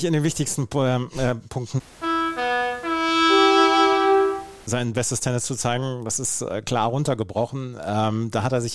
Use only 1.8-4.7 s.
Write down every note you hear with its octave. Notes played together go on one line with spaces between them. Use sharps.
E4
B3
E4
G4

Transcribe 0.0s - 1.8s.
in den wichtigsten äh, Punkten